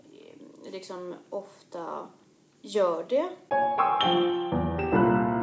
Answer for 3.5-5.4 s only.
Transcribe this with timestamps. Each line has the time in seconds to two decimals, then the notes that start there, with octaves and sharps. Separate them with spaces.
3.51 C#5 G#5
3.78 G5 G#5 C6 C#6 D#6 E6
4.01 F3 G5 G7
4.52 E2
4.78 G4 E7
4.92 C2 A#2 A4 B5 F#6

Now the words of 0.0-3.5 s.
liksom ofta gör det,